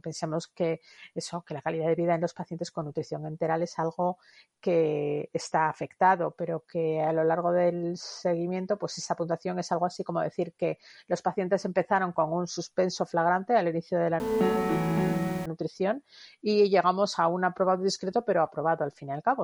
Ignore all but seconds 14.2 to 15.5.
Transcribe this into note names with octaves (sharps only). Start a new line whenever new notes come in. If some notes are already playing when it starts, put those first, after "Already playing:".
Already playing: A3 B3
F#3
E3
F#3